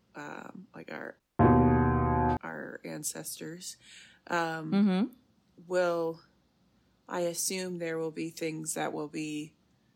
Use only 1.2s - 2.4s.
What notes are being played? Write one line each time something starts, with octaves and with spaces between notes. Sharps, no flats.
D#2 B2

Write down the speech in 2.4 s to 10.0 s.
our ancestors, um, Mm-hmm. will I assume there will be things that will be